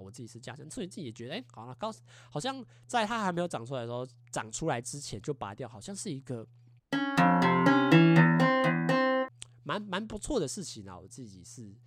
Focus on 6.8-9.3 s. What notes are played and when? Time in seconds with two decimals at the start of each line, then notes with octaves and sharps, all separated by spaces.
6.93 C#4
7.17 F2
7.42 C3
7.66 C#4
7.92 E3
8.16 E2
8.40 C4
8.64 E2
8.89 C4